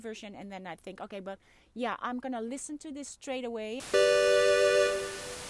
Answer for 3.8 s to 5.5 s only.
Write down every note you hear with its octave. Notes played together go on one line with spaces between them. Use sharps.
G4 B4 D5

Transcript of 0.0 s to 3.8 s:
version. And then I'd think, okay, but yeah, I'm going to listen to this straight away.